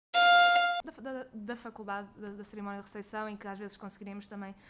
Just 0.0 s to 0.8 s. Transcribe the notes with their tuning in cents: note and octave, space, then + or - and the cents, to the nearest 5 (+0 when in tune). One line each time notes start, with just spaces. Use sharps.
F5 +10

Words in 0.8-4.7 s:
da, da, faculdade, da, da, cerimónia de recepção, em que às vezes conseguiríamos também